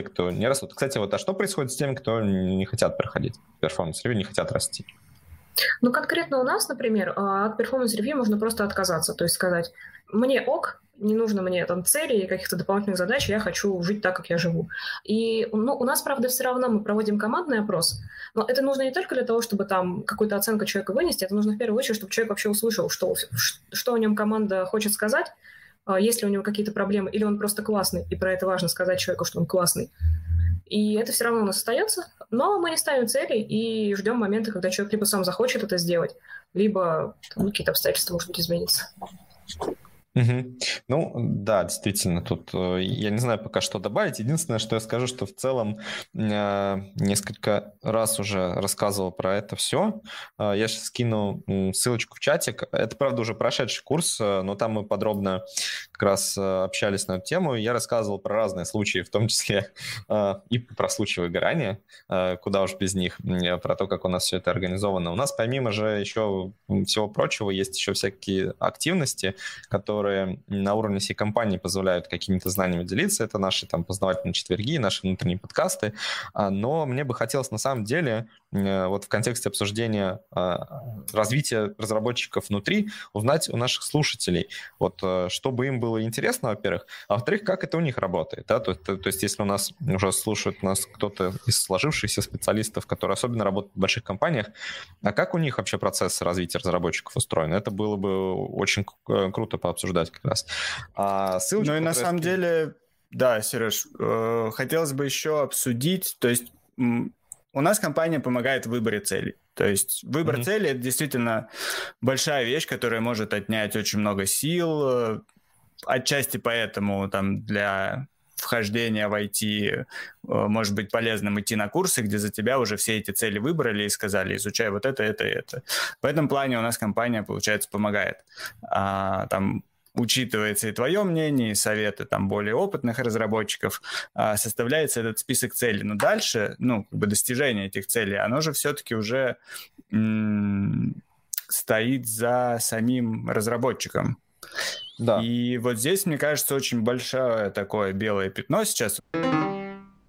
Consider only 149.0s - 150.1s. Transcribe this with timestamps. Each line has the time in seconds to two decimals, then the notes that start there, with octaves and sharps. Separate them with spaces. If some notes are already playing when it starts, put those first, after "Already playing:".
149.14 E3
149.23 C4
149.32 D#3
149.41 G3